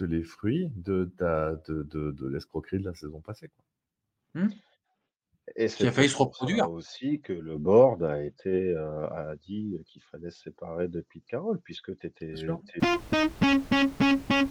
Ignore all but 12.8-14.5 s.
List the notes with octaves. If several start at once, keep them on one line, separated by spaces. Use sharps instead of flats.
F4
D#4
C#4
C#4
C#4
C#4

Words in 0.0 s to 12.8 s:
les fruits de ta, de, de, de l'escroquerie de la saison passée. Quoi. Et Qui a failli se reproduire. aussi que le board a été euh, a dit qu'il fallait se séparer de Pete Carroll puisque tu étais